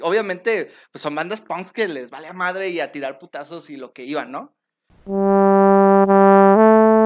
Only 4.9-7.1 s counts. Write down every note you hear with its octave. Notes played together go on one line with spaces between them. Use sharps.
G3
G3
A3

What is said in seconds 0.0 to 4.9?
Obviamente, pues son bandas punks que les vale a madre y a tirar putazos y lo que iban, ¿no?